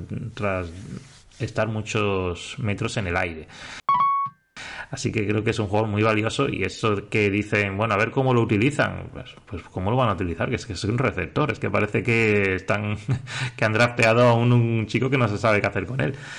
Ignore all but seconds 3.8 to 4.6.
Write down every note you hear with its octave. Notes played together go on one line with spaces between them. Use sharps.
C#6
B5
C#6